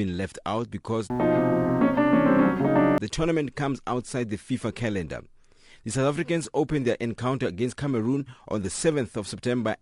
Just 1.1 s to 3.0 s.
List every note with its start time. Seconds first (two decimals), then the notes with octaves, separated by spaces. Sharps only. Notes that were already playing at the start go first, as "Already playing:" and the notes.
Already playing: B2
1.20 F3 D#4
1.34 C3
1.50 F3
1.67 C3
1.81 C3 C#4
1.97 C3 D4
2.13 E3 C#4
2.25 G3 C4
2.39 C#4
2.44 F#3
2.60 C#3 D#4
2.75 F#3 D4